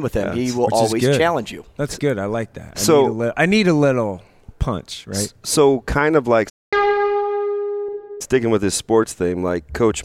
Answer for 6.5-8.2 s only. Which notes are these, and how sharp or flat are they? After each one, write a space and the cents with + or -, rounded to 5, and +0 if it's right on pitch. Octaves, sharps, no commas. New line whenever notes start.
G#4 -25